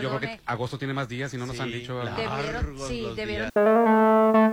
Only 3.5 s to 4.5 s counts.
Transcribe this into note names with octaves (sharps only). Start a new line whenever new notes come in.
G#3
A3
A#3
A3
A3